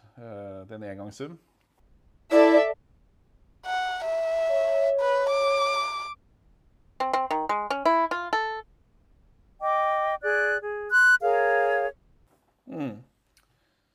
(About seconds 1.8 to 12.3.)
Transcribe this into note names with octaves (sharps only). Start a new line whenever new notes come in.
E4 A4 D5 E5
F#5
E5
C#5
B4
D6
C4
C4
D#3
G#3
C#4
E4
F4
A4
D#5 G5 D6
G#4 D5 F#6
G#4
C6 F#6
G#4 A#4 C#5 F5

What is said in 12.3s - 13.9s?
Mm.